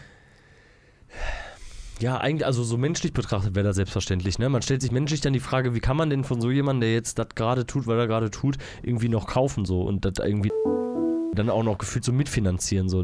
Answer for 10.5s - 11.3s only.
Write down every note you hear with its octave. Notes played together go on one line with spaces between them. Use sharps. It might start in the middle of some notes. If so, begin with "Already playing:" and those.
Already playing: A4
B3
E4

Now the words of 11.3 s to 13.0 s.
dann auch noch gefühlt so mitfinanzieren so.